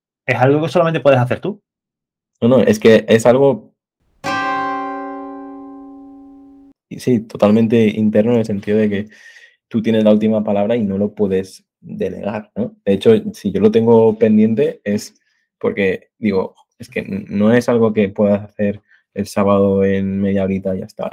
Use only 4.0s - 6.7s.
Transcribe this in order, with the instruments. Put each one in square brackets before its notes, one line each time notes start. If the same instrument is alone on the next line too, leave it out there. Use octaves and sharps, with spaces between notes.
[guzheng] C#4 G4 C5